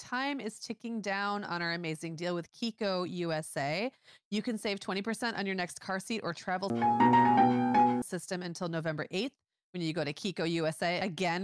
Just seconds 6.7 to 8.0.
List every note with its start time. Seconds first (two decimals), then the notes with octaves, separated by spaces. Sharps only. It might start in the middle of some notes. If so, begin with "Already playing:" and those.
Already playing: A#2
6.82 G#5
7.00 B2 A#5
7.13 A#5
7.25 G#5
7.37 B2 G5
7.74 B2 G#5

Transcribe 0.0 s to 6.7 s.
time is ticking down on our amazing deal with Chicco USA. You can save 20% on your next car seat or travel